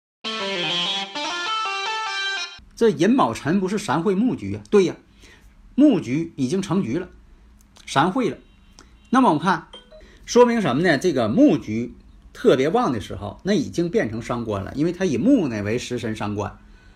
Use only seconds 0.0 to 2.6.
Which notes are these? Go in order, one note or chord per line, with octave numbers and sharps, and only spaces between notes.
A3
G3
F3
D#3
F3
G3
D4
D#4
F4
A4
G4
A4
G4
F4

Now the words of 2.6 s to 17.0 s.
这寅卯辰不是三会木局啊？对呀，木局已经成局了，三会了。那么我们看，说明什么呢？这个木局特别旺的时候，那已经变成伤官了，因为它以木呢为食神伤官。